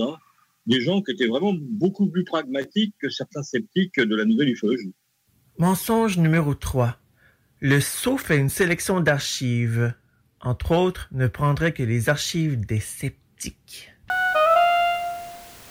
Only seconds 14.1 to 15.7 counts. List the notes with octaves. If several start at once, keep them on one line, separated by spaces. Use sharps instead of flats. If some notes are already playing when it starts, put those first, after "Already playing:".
Already playing: F#5
D#5
E5
F5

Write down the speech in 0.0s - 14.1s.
Hein. Des gens qui étaient vraiment beaucoup plus pragmatiques que certains sceptiques de la nouvelle ufologie. Mensonge numéro 3. Le SO fait une sélection d'archives. Entre autres, ne prendrait que les archives des sceptiques.